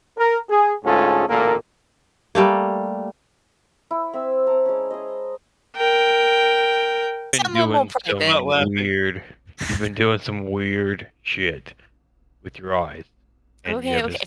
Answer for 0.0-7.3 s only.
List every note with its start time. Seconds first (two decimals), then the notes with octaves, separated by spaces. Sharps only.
0.17 A#4
0.49 G#4
0.84 D2 G#2 C#4 F4 G#4 A4
1.28 A1 D2 A#2 A#3 A4 A#4
2.35 G3 A3 A#3
3.91 E4
4.13 C4 E5 E6
4.47 A5 A#5 C#6 D6
4.66 G#3 C#4
4.91 G#4 C5 D#5
5.77 A#4 G5